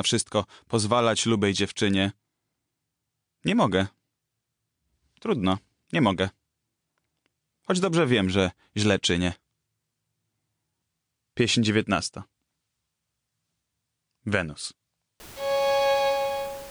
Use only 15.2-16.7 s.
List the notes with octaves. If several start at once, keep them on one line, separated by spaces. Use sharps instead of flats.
C#5 G#5